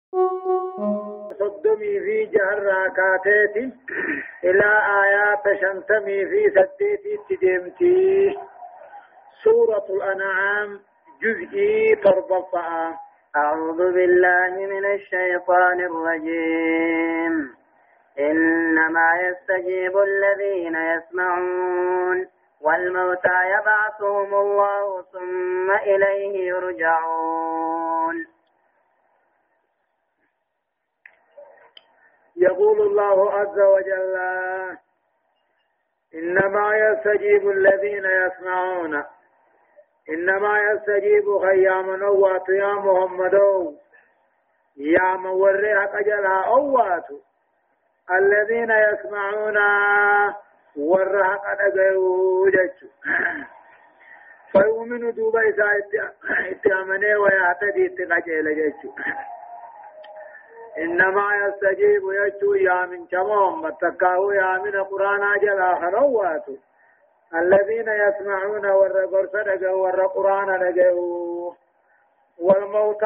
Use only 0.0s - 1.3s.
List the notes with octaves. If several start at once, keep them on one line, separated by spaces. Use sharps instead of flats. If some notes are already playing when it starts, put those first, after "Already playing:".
F#4
F#4
G#3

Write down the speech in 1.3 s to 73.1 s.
صدمي في جهر راكاتيتي. إلى آيات شنتمي في سديتي تدمتي سورة الأنعام جزئي تربطا أعوذ بالله من الشيطان الرجيم. إنما يستجيب الذين يسمعون. والموتى يبعثهم الله ثم إليه يرجعون. يقول الله عز وجل إنما يستجيب الذين يسمعون. إنما يستجيب خيام نوات يا محمد. يا موري قجلا أوات الذين يسمعون ورها قد جيوجت فيؤمن دوبا إذا اتأمني ويعتدي اتقجل جيت إنما يستجيب يجو يا من كمام تكاو يا من قرآن جل خروات الذين يسمعون ور قرص ور قرآن دقوا والموتى